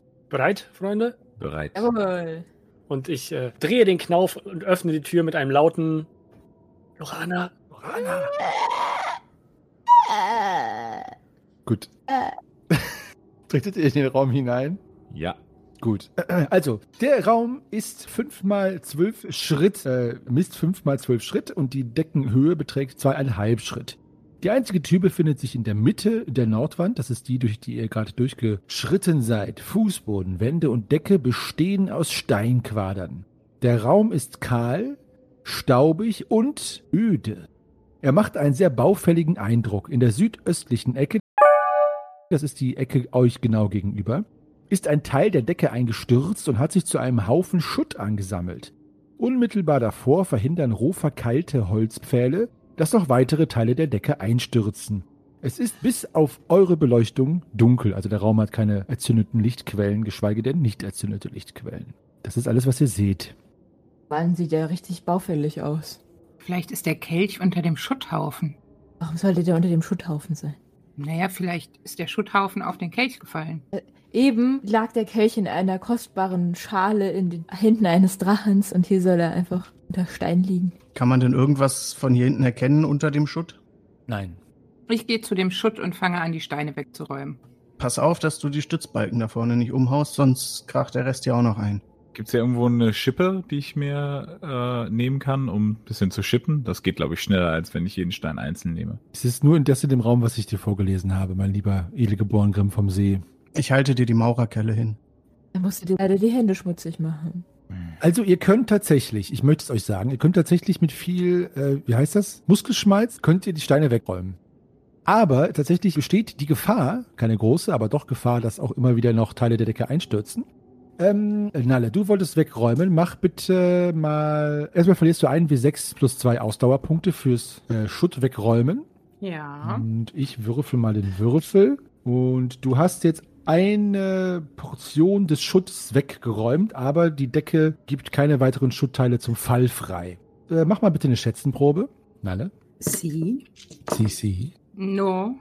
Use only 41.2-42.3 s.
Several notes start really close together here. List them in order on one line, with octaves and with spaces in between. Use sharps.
G#5 D5 F#5